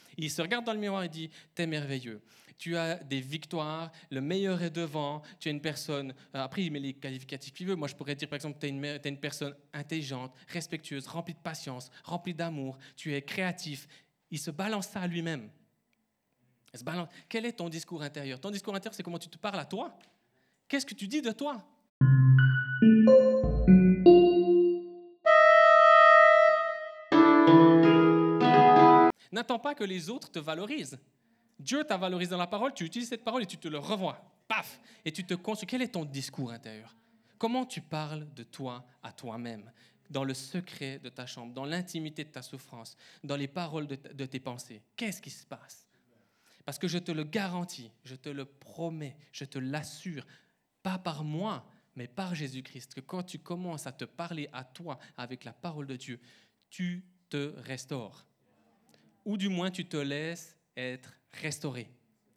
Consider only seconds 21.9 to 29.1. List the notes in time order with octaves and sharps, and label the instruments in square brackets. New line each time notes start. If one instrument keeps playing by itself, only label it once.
[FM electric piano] C3
F#6
A3
C5
A1
F#3
F4
[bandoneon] D#5 E5
[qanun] D4 E4 A4
E3
G#4 A#4
B3 B4 E5
G#4
E4 B4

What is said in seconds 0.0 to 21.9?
Il se regarde dans le miroir et dit T'es merveilleux. Tu as des victoires. Le meilleur est devant. Tu es une personne. Euh, après, il met les qualificatifs qu'il veut. Moi, je pourrais dire par exemple Tu es, es, une personne intelligente, respectueuse, remplie de patience rempli d'amour, tu es créatif. Il se balance ça à lui-même. Quel est ton discours intérieur? Ton discours intérieur, c'est comment tu te parles à toi. Qu'est-ce que tu dis de toi?